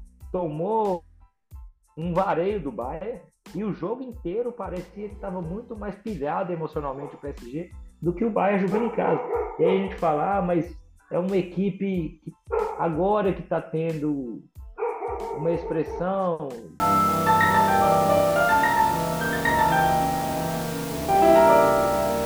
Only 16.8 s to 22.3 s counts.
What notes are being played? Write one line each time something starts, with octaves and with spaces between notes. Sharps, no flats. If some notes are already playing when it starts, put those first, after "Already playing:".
Already playing: G2 E3 G3 A#3 F5 A5 E6
A#3
E3
G2 A5 A6
A#5 A#6
G3
A5 A6
A#3
G5 G6
E3 D5 D6
G2
D5 D6
G3
A#3 F5 F6
A5 A6
C#3
A#5 A#6
C#2 A5 A6
E3
A#3
G6
C#3
A6
C#2 A#5 A#6
A5 A6
E3
G5 G6
A#3
C#3
C#2
E3
A#3
C#3
D2
G3 G4 G5
E4 E5
A#3
A#4 A#5
C#3 D5 D6
D2
G3
A#3